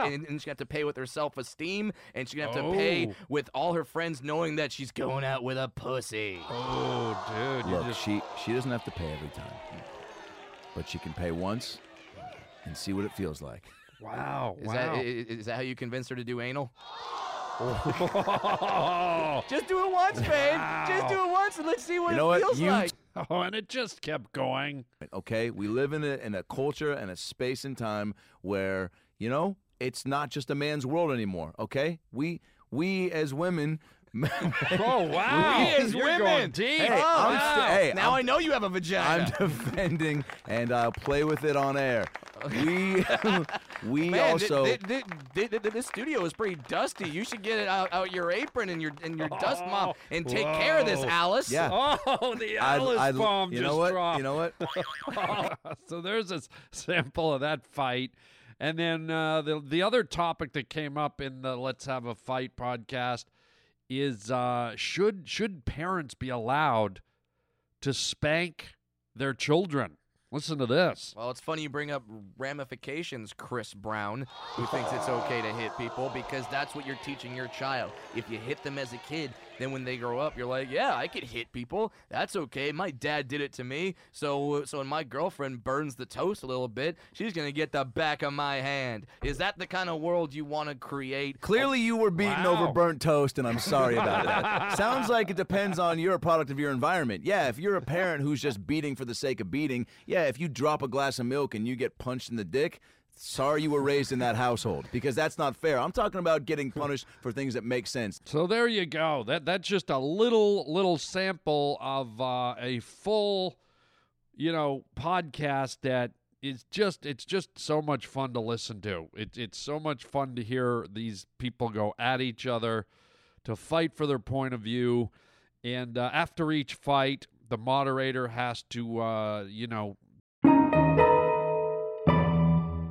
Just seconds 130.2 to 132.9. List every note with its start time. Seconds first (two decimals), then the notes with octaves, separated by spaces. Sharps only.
130.44 C#4 D#4 D#5 A#5
130.73 D#2 D#5
130.97 A4 B4 D#5 A#5
132.07 E2 D5 B5